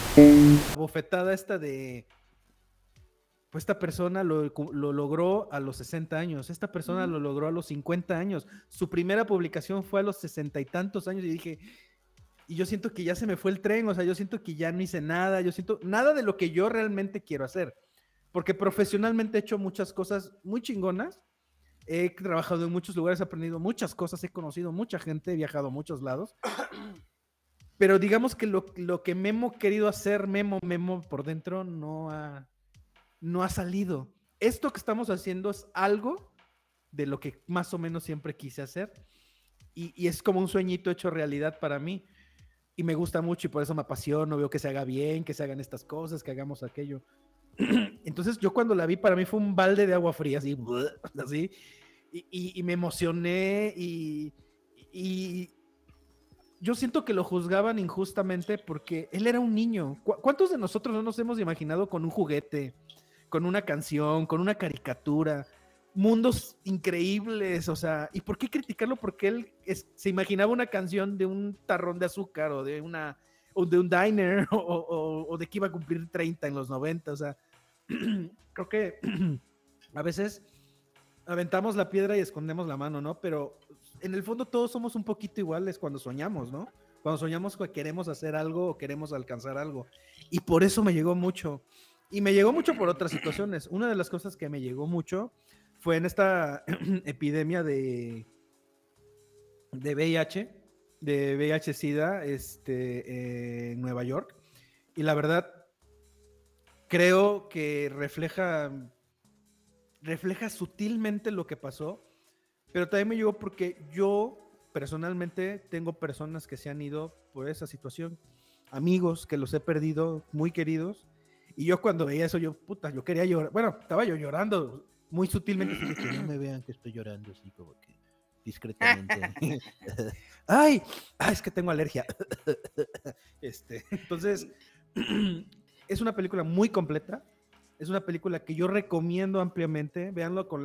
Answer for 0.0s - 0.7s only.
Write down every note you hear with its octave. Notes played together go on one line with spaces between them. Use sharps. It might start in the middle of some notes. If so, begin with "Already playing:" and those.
D3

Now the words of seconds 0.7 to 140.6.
bofetada esta de pues esta persona lo, lo logró a los 60 años, esta persona lo logró a los 50 años, su primera publicación fue a los sesenta y tantos años y dije, y yo siento que ya se me fue el tren, o sea, yo siento que ya no hice nada, yo siento nada de lo que yo realmente quiero hacer, porque profesionalmente he hecho muchas cosas muy chingonas, he trabajado en muchos lugares, he aprendido muchas cosas, he conocido mucha gente, he viajado a muchos lados. Pero digamos que lo, lo que Memo querido hacer, Memo, Memo por dentro, no ha, no ha salido. Esto que estamos haciendo es algo de lo que más o menos siempre quise hacer. Y, y es como un sueñito hecho realidad para mí. Y me gusta mucho y por eso me apasiono. Veo que se haga bien, que se hagan estas cosas, que hagamos aquello. Entonces yo cuando la vi, para mí fue un balde de agua fría, así, así. Y, y- y me emocioné y, y yo siento que lo juzgaban injustamente porque él era un niño. ¿Cu- ¿Cuántos de nosotros no nos hemos imaginado con un juguete, con una canción, con una caricatura? Mundos increíbles, o sea, ¿y por qué criticarlo? Porque él es- se imaginaba una canción de un tarrón de azúcar o de una o de un diner o, o- o de que iba a cumplir 30 en los 90, o sea, creo que a veces aventamos la piedra y escondemos la mano, ¿no? Pero en el fondo todos somos un poquito iguales cuando soñamos, ¿no? Cuando soñamos que queremos hacer algo o queremos alcanzar algo. Y por eso me llegó mucho. Y me llegó mucho por otras situaciones. Una de las cosas que me llegó mucho fue en esta epidemia de, de VIH, de VIH-Sida este, en Nueva York. Y la verdad, creo que refleja, refleja sutilmente lo que pasó, pero también me llegó porque yo personalmente tengo personas que se han ido por esa situación, amigos que los he perdido, muy queridos, y yo cuando veía eso, yo, puta, yo quería llorar, bueno, estaba yo llorando muy sutilmente, que no me vean que estoy llorando, así como que discretamente. ay, ay, es que tengo alergia. este, entonces, es una película muy completa. Es una película que yo recomiendo ampliamente. Véanlo con